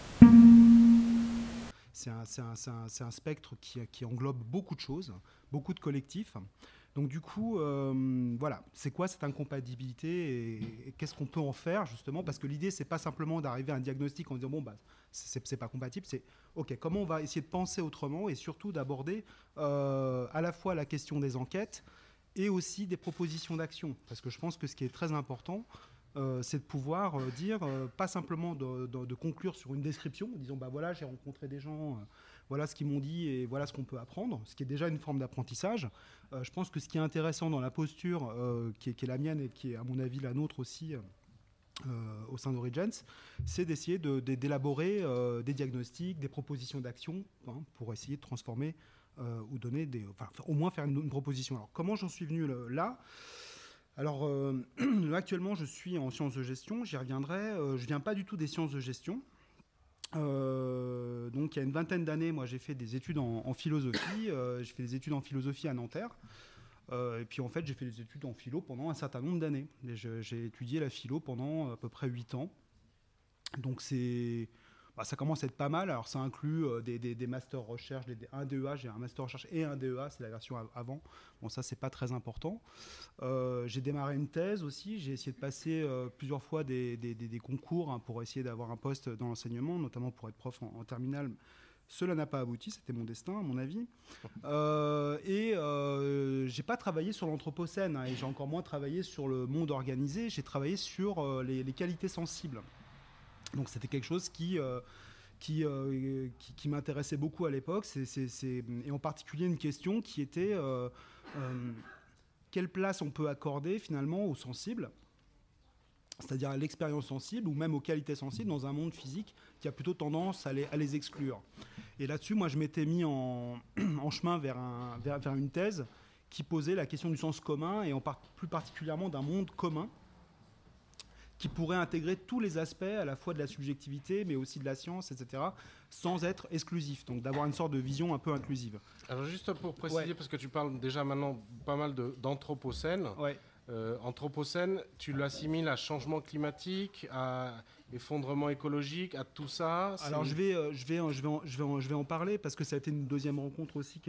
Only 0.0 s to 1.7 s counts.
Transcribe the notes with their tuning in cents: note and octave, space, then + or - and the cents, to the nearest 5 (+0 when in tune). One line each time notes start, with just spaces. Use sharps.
A#3 -5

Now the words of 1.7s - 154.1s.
c'est un, spectre qui, englobe beaucoup de choses, beaucoup de collectifs. Donc du coup, euh, voilà, c'est quoi cette incompatibilité et, qu'est-ce qu'on peut en faire justement? Parce que l'idée, c'est pas simplement d'arriver à un diagnostic en disant bon bah c'est pas compatible, c'est ok comment on va essayer de penser autrement et surtout d'aborder euh, à la fois la question des enquêtes et aussi des propositions d'action. Parce que je pense que ce qui est très important, euh, c'est de pouvoir dire, pas simplement de, conclure sur une description, en disant bah voilà, j'ai rencontré des gens, voilà ce qu'ils m'ont dit et voilà ce qu'on peut apprendre, ce qui est déjà une forme d'apprentissage. Euh, je pense que ce qui est intéressant dans la posture euh, qui, est, la mienne et qui est à mon avis la nôtre aussi euh, au sein d'Origins, c'est d'essayer d'élaborer des diagnostics, des propositions d'action hein, pour essayer de transformer ou donner des, au moins faire une, proposition. Alors comment j'en suis venu là? Alors, actuellement, je suis en sciences de gestion, j'y reviendrai. je ne viens pas du tout des sciences de gestion. Euh, donc il y a une vingtaine d'années, moi j'ai fait des études en, philosophie. Euh, j'ai fait des études en philosophie à Nanterre. Euh, et puis en fait j'ai fait des études en philo pendant un certain nombre d'années. J'ai étudié la philo pendant à peu près 8 ans. Donc c'est bah, ça commence à être pas mal. Alors, ça inclut euh, des, des, masters recherche, un DEA, j'ai un master recherche et un DEA, c'est la version avant. Bon, ça, c'est pas très important. Euh, j'ai démarré une thèse aussi. J'ai essayé de passer euh, plusieurs fois des, concours hein, pour essayer d'avoir un poste dans l'enseignement, notamment pour être prof en, terminale. Cela n'a pas abouti, c'était mon destin, à mon avis. et euh, j'ai pas travaillé sur l'anthropocène, hein, et j'ai encore moins travaillé sur le monde organisé. J'ai travaillé sur les, qualités sensibles. Donc c'était quelque chose qui, euh, euh, qui, qui, m'intéressait beaucoup à l'époque, et en particulier une question qui était euh, quelle place on peut accorder finalement aux sensibles c'est-à-dire à, l'expérience sensible ou même aux qualités sensibles dans un monde physique qui a plutôt tendance à les, exclure. Et là-dessus, moi, je m'étais mis en, chemin vers, un, vers, vers, une thèse qui posait la question du sens commun et en plus particulièrement d'un monde commun qui pourrait intégrer tous les aspects à la fois de la subjectivité, mais aussi de la science, etc., sans être exclusif. Donc d'avoir une sorte de vision un peu inclusive. Alors juste pour préciser, parce que tu parles déjà maintenant pas mal d'anthropocène. Ouais. Euh, anthropocène, tu l'assimiles à changement climatique, à effondrement écologique, à tout ça Alors je vais, euh, je, vais, je, vais en, je, vais je vais en parler parce que ça a été une deuxième rencontre aussi qui